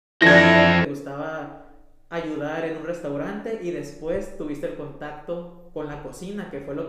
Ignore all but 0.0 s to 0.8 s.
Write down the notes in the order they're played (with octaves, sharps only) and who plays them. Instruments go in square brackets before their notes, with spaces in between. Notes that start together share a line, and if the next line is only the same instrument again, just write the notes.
[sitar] E3 D4 [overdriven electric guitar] F3 A4 [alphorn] E4 [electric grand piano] G#6 A#6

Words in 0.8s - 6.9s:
gustaba ayudar en un restaurante y después tuviste el contacto con la cocina, que fue lo